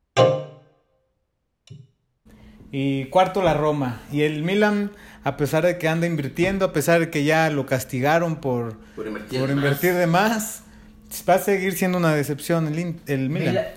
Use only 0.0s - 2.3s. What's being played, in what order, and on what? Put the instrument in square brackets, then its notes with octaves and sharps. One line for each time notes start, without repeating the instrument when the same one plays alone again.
[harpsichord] D3 D#3 C4 F4 G4